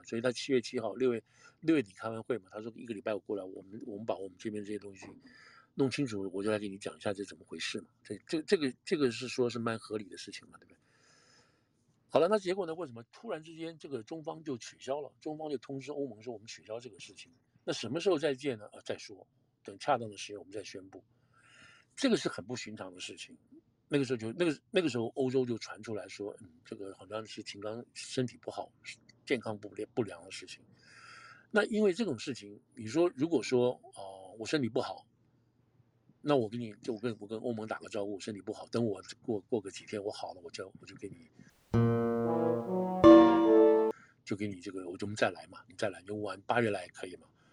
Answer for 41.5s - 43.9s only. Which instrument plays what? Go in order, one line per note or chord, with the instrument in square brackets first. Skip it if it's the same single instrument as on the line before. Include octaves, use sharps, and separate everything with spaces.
[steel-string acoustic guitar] A#2
[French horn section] E3
F#3
[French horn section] F#3 G3 A#3 [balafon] E4 [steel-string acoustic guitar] D5
[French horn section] A3 A4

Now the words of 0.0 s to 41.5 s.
所以他七月七号六月六月底开完会嘛，他说一个礼拜我过来，我们我们把我们这边这些东西弄清楚，我就来给你讲一下这怎么回事嘛。这这这个这个是说是蛮合理的事情嘛，对不对？好了，那结果呢？为什么突然之间这个中方就取消了？中方就通知欧盟说我们取消这个事情。那什么时候再见呢？啊，再说。等恰当的时间，我们再宣布。这个是很不寻常的事情。那个时候就那个那个时候，欧洲就传出来说，嗯，这个好像是秦刚身体不好，健康不良不良的事情。那因为这种事情，你说如果说哦、我身体不好，那我跟你就我跟我跟欧盟打个招呼，身体不好，等我过过个几天我好了，我就我就给你